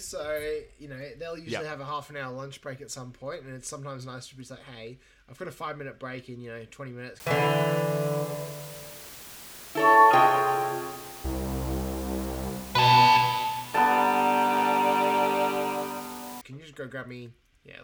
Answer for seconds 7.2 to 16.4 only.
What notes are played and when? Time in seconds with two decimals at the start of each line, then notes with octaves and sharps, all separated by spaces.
7.27 D3 E3
9.75 E4 A4 C#5
10.13 C3 F4 G#4 C#5 D#5 G5
11.24 C2
12.75 B2 B4 A5
13.74 D3 G3 B3 A5 A#5